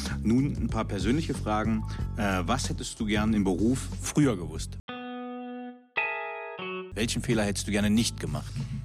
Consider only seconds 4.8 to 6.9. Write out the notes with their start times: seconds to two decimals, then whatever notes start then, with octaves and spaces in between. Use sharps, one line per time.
4.89 B3
5.97 G#4 A#4 E5 G#5 A5
6.59 F#3 F#4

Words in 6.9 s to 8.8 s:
Welchen Fehler hättest du gerne nicht gemacht?